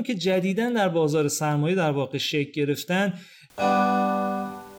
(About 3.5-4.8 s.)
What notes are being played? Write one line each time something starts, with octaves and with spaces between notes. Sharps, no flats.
G2 G3 B3 D4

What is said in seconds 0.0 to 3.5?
که جدیدا در بازار سرمایه در واقع شکل گرفتن